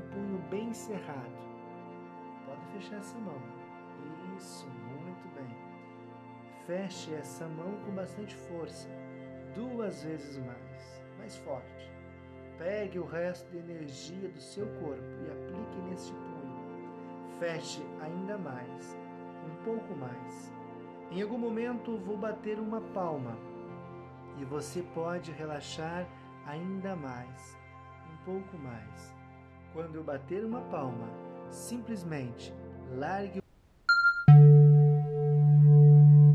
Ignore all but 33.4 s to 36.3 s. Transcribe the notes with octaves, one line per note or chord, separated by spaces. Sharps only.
F6
D3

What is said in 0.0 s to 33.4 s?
o punho bem cerrado. Pode fechar essa mão. Isso, muito bem. Feche essa mão com bastante força, duas vezes mais, mais forte. Pegue o resto de energia do seu corpo e aplique neste punho. Feche ainda mais, um pouco mais. Em algum momento vou bater uma palma e você pode relaxar ainda mais, um pouco mais. Quando eu bater uma palma, simplesmente largue